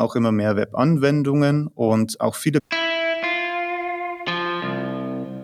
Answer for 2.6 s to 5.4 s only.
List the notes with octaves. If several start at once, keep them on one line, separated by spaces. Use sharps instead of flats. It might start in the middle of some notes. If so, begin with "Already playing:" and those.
E4
F4
F3
C2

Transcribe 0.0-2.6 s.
auch immer mehr Webanwendungen und auch viele